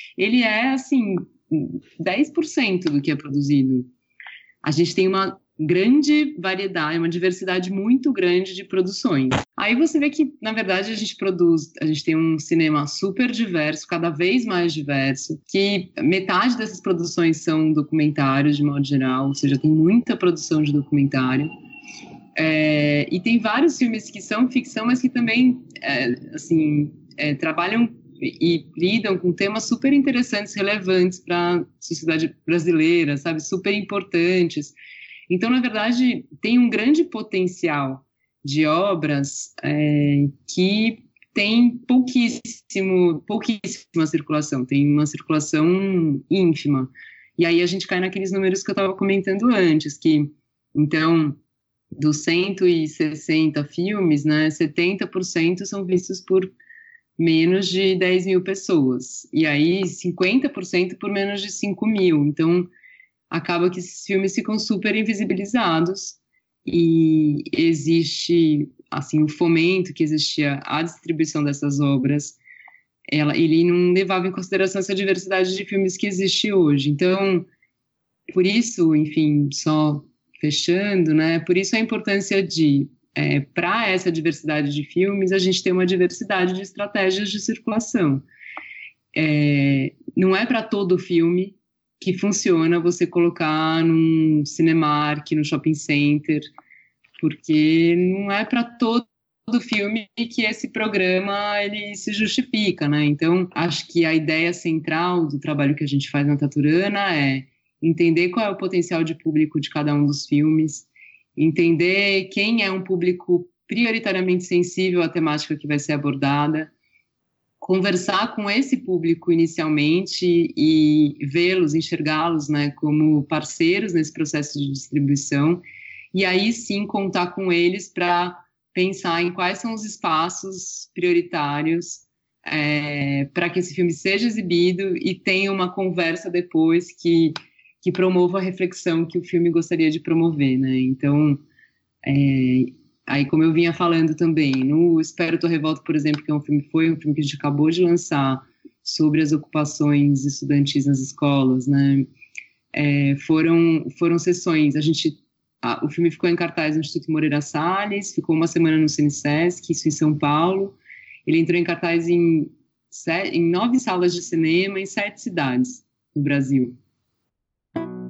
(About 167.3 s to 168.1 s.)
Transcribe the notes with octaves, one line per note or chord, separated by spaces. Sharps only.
B1 B2 F#3 E4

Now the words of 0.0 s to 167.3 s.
Ele é, assim, 10% do que é produzido. A gente tem uma grande variedade, uma diversidade muito grande de produções. Aí você vê que, na verdade, a gente produz, a gente tem um cinema super diverso, cada vez mais diverso, que metade dessas produções são documentários, de modo geral, ou seja, tem muita produção de documentário. É, e tem vários filmes que são ficção, mas que também, é, assim, é, trabalham e lidam com temas super interessantes, relevantes para a sociedade brasileira, sabe, super importantes. Então, na verdade, tem um grande potencial de obras é, que tem pouquíssimo, pouquíssima circulação, tem uma circulação ínfima. E aí a gente cai naqueles números que eu estava comentando antes, que, então, dos 160 filmes, né, 70% são vistos por menos de 10 mil pessoas. E aí 50% por menos de 5 mil. Então, acaba que esses filmes ficam super invisibilizados e existe, assim, o fomento que existia à distribuição dessas obras, ela, ele não levava em consideração essa diversidade de filmes que existe hoje. Então, por isso, enfim, só fechando, né? Por isso a importância de, é, para essa diversidade de filmes, a gente ter uma diversidade de estratégias de circulação. É, não é para todo filme que funciona você colocar num Cinemark, no shopping center, porque não é para todo filme que esse programa ele se justifica, né? Então, acho que a ideia central do trabalho que a gente faz na Taturana é entender qual é o potencial de público de cada um dos filmes, entender quem é um público prioritariamente sensível à temática que vai ser abordada, conversar com esse público inicialmente e vê-los, enxergá-los, né, como parceiros nesse processo de distribuição, e aí sim contar com eles para pensar em quais são os espaços prioritários é, para que esse filme seja exibido e tenha uma conversa depois que que promova a reflexão que o filme gostaria de promover, né? Então, é, aí como eu vinha falando também, no Espero Tua Revolta, por exemplo, que é um filme, foi um filme que a gente acabou de lançar sobre as ocupações estudantis nas escolas, né? É, foram, foram sessões, a gente, a, o filme ficou em cartaz no Instituto Moreira Salles, ficou uma semana no Cinesesc, isso em São Paulo, ele entrou em cartaz em, em nove salas de cinema em sete cidades no Brasil.